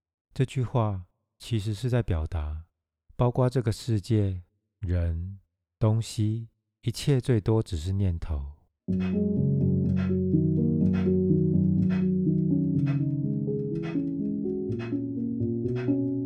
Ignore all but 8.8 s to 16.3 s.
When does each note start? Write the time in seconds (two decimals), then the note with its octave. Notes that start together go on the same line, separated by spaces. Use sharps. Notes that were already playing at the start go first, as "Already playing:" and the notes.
8.88 F#2
9.13 G#3
9.36 C#3
9.61 F#2
9.85 F#2
10.09 F#3
10.33 D#3
10.57 A#3
10.81 F#2
11.06 F#3
11.30 D#3
11.53 F#2
11.78 F#2
12.02 F#3
12.26 D#3
12.51 C#4
12.74 C#3
12.99 D#4
13.23 G#3
13.47 G#4
13.71 E3
13.95 C#4
14.19 G#3
14.44 F#4
14.68 A#2
14.92 C#4
15.16 A#3
15.40 A#2
15.64 B2
15.88 C#4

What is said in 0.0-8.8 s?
这句话其实是在表达，包括这个世界、人、东西，一切最多只是念头、